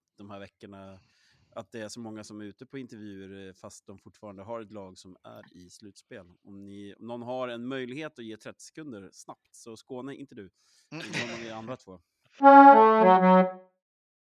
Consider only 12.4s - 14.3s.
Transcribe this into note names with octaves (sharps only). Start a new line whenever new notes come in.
C#4
A3
F#3
F#3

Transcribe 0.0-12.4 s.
de här veckorna. Att det är så många som är ute på intervjuer eh, fast de fortfarande har ett lag som är i slutspel. Om, ni, om någon har en möjlighet att ge 30 sekunder snabbt, så Skåne, inte du. Mm. Utan er andra två.